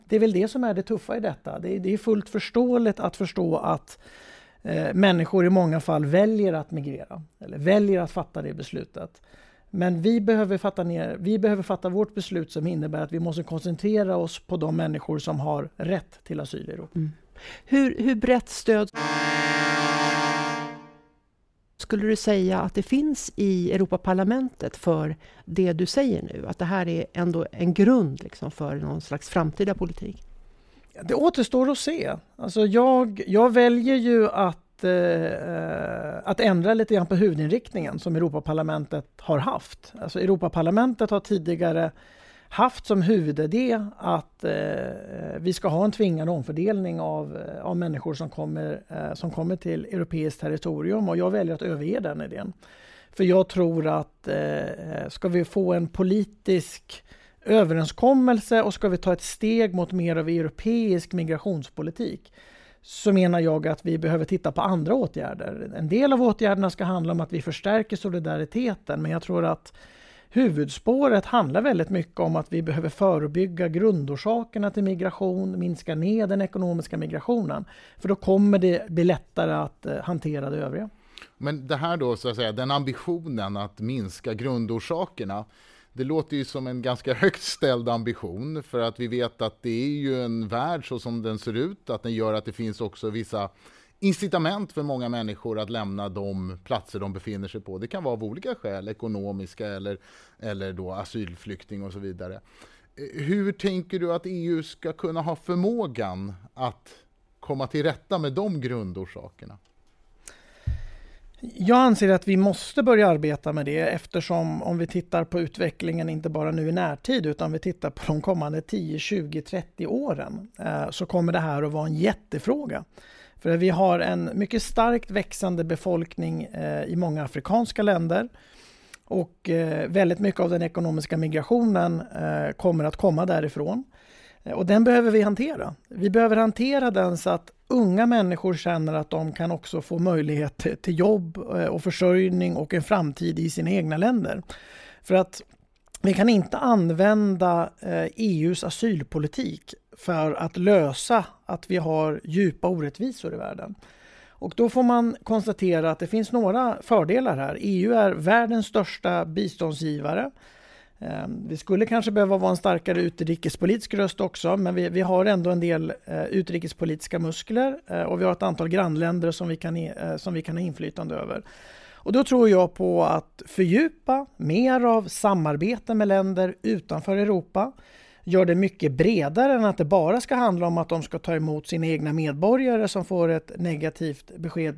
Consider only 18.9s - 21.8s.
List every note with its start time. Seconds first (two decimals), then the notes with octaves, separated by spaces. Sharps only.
18.96 D3 D#3 A#3